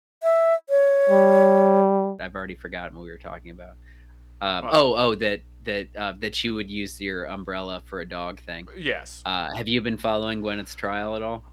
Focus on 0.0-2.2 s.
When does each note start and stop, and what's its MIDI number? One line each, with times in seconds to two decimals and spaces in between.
0.23 0.54 76
0.70 1.79 73
1.10 2.14 55